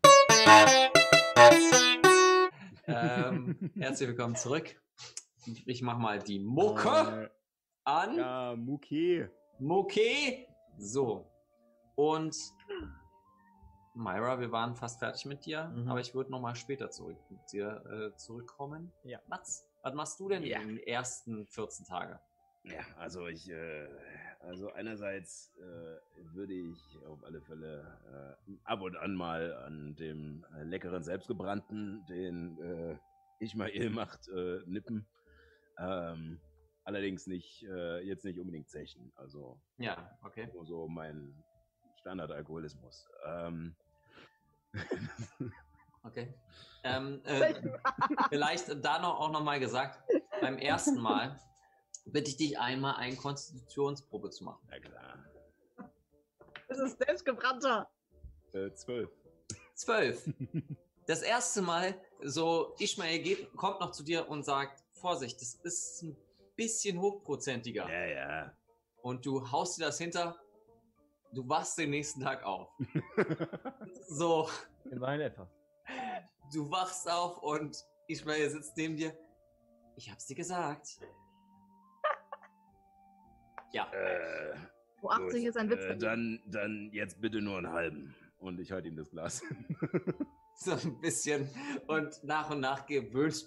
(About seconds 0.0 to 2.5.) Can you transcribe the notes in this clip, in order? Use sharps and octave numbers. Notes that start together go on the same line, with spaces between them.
C#5
A3
G#2
C4
E5
E5
A#2
E4
B3
F#4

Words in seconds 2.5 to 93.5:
Ähm, herzlich willkommen zurück. Ich mach mal die Mucke Äh, an. ja, Muki. Mucke. So. Und Myra, wir waren fast fertig mit dir, Mhm. aber ich würde noch mal später zurück mit dir äh, zurückkommen. Ja. Mats, was machst du denn Ja. in den ersten 14 Tage? Ja, also ich, äh, also einerseits äh, würde ich auf alle Fälle äh, ab und an mal an dem äh, leckeren Selbstgebrannten, den äh, Ishmael macht, äh, nippen. Ähm, allerdings nicht, äh, jetzt nicht unbedingt zechen, also Ja, okay. nur so mein Standardalkoholismus. Ähm, Okay. Ähm, äh, vielleicht da noch auch noch mal gesagt, beim ersten Mal bitte ich dich einmal eine Konstitutionsprobe zu machen. na klar. Das ist selbstgebrannter. Äh, zwölf. Zwölf. Das erste Mal, so Ishmael geht, kommt noch zu dir und sagt, Vorsicht, das ist ein bisschen hochprozentiger. Ja, ja. Und du haust dir das hinter, du wachst den nächsten Tag auf. so, Immerhin etwas. du wachst auf und Ishmael sitzt neben dir. Ich hab's dir gesagt. Ja, Äh, Wo 80 gut. ist ein Witz. Äh, dann, dann jetzt bitte nur einen halben. Und ich halte ihm das Glas. so ein bisschen. Und nach und nach gewöhnt